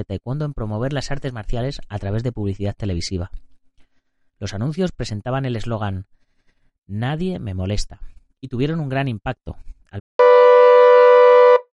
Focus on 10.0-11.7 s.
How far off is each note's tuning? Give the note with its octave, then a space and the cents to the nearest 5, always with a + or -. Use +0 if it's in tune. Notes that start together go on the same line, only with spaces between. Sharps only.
B4 +0 D5 +0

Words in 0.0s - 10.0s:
taekwondo en promover las artes marciales a través de publicidad televisiva. Los anuncios presentaban el eslogan Nadie me molesta y tuvieron un gran impacto, al